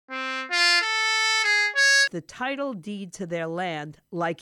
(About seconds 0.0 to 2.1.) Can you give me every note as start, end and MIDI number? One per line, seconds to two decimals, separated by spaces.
0.11 0.44 60
0.51 0.78 65
0.82 1.42 69
1.43 1.68 68
1.75 2.03 73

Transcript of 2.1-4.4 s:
the title deed to their land like